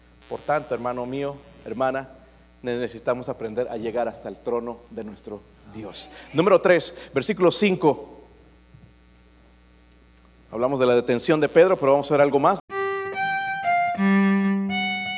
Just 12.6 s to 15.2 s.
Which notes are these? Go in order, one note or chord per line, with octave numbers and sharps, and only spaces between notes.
G4
G5
F5
G3
F#5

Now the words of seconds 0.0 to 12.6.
Por tanto, hermano mío, hermana, necesitamos aprender a llegar hasta el trono de nuestro Dios. Número 3, versículo 5. Hablamos de la detención de Pedro, pero vamos a ver algo más.